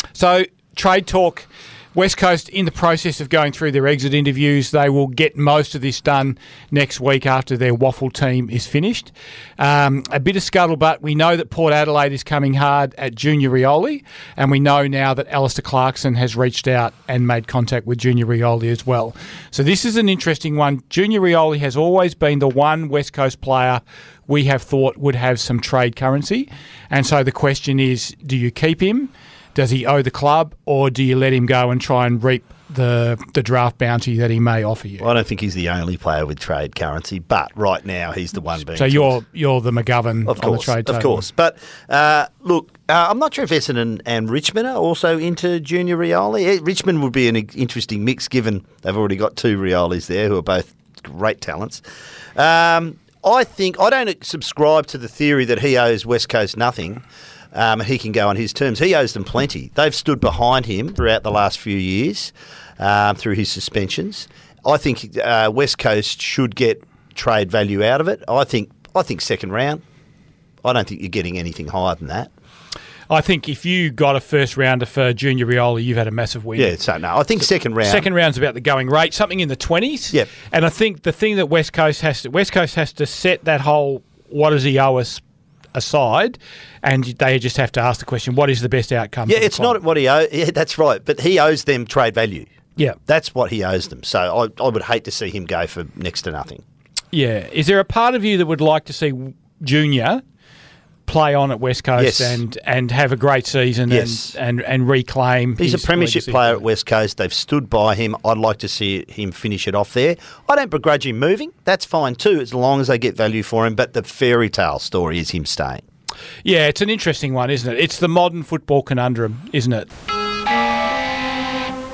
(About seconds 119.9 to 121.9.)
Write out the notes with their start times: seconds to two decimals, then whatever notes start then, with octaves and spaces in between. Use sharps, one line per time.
120.09 G#3 G#4 E6
120.47 G3 A#3 B3 D5 E5 G#5 B6
120.90 C4